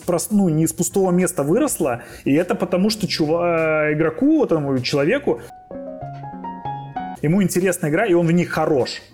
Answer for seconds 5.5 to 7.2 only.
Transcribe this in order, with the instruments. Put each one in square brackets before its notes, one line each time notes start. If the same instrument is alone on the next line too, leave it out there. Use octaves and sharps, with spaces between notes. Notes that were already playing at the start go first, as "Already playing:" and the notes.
Already playing: [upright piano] F#5
[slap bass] F#3 C4 [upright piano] C#5
[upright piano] D#5
[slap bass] C#3 [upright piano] F5
[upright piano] G#5
[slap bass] F#3 C4
[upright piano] A#5
[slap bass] C#3 [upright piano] G#5
[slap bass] F#3 C4 [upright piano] F#5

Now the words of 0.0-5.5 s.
прост, ну, не из пустого места выросла, и это потому, что чува, игроку, этому человеку,